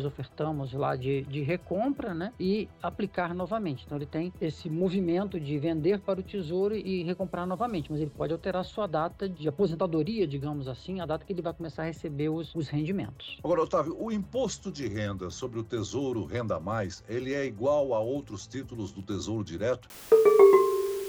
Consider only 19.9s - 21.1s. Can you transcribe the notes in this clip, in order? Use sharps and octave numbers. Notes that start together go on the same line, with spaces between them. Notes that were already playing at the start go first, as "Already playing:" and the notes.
A4
G#4
G4
F#4